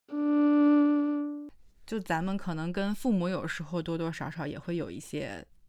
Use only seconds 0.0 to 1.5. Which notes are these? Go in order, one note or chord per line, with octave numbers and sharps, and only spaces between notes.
D4